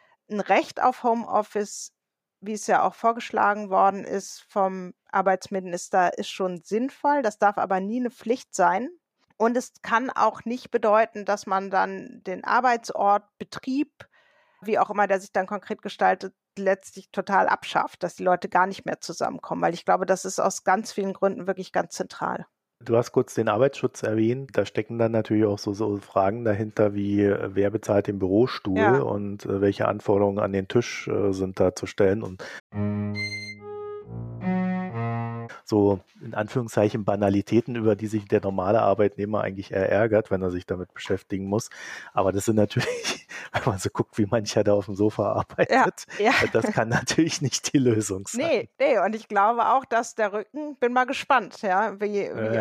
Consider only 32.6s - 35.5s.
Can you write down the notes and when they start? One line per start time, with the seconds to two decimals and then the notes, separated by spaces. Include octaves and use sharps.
32.73 G#2
33.16 C7
33.61 G#4
34.07 A#1
34.42 F#3
34.93 A#2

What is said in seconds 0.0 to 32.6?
ein Recht auf Homeoffice wie es ja auch vorgeschlagen worden ist vom Arbeitsminister, ist schon sinnvoll. Das darf aber nie eine Pflicht sein. Und es kann auch nicht bedeuten, dass man dann den Arbeitsort, Betrieb, wie auch immer der sich dann konkret gestaltet, letztlich total abschafft, dass die Leute gar nicht mehr zusammenkommen. Weil ich glaube, das ist aus ganz vielen Gründen wirklich ganz zentral. Du hast kurz den Arbeitsschutz erwähnt. Da stecken dann natürlich auch so, so Fragen dahinter, wie äh, wer bezahlt den Bürostuhl ja. und äh, welche Anforderungen an den Tisch äh, sind da zu stellen und